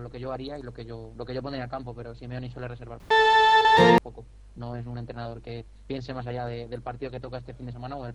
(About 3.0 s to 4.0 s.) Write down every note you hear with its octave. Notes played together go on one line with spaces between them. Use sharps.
A4
A4
C3 F3 A#3 A#4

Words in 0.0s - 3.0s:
lo que yo haría y lo que yo lo que yo pondría al campo, pero Simeone suele reservar